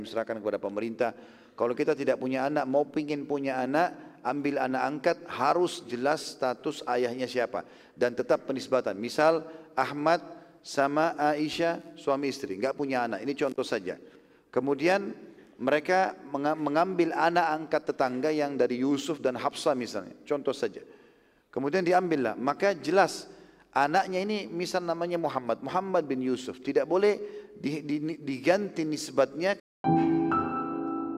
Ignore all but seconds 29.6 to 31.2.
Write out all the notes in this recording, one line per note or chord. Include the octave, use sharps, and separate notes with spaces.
E2 C#3 E3 G5
E6